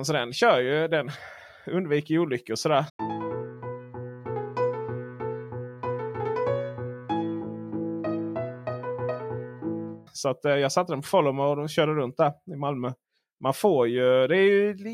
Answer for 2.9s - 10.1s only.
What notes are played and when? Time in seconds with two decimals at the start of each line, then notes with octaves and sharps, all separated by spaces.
2.99 A2 E3 A5
3.10 G#5
3.20 B4
3.31 B2 A4
3.62 B2 B4
3.94 B2
4.25 B2 A4
4.36 G#4
4.57 B2 B4
4.73 A4
4.88 B2
5.20 B2 A4
5.52 B2
5.83 B2 B4
5.99 A4
6.15 B2 A4
6.20 G#4
6.25 A4
6.36 B4
6.46 B2 C#5
6.78 B2
7.09 A2 E3 G#5
7.41 A2 E3
7.72 A2 E3
8.04 A2 E3 D#5
8.36 B2 E5
8.67 B2 D#5
8.83 B4
8.98 B2 B4
9.09 D#5
9.20 A4
9.30 B2
9.62 A2 E3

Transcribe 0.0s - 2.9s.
Så den kör ju, den undviker olyckor och sådär.